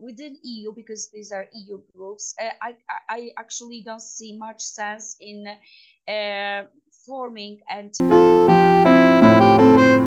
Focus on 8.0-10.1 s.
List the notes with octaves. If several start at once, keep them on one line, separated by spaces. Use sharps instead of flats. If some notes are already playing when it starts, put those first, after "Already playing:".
Already playing: F3 C4
F4 A4
F3 G4
C4 E4
A2 E4
G4
C4 A4
C5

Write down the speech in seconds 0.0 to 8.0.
within EU, because these are EU groups, uh, I, I actually don't see much sense in forming and